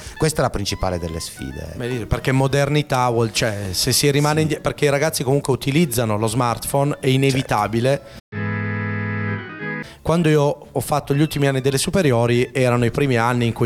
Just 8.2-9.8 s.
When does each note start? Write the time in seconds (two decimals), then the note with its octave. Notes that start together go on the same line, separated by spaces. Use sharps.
8.32 G#2 E3 G#3 B3 A4
8.64 A4
9.28 G4
9.39 F#4
9.49 D#4
9.59 D#3 G#3 B3 G#4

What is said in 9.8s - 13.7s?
Quando io ho fatto gli ultimi anni delle superiori erano i primi anni in cui